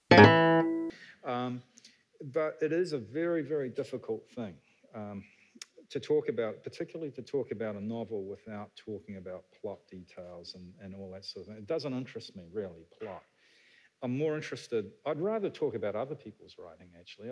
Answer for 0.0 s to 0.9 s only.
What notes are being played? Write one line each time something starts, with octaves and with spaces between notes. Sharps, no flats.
F3
G#2
E3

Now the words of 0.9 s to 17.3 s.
Um, but it is a very, very difficult thing um, to talk about, particularly to talk about a novel without talking about plot details and, and all that sort of thing. It doesn't interest me, really, plot. I'm more interested, I'd rather talk about other people's writing, actually.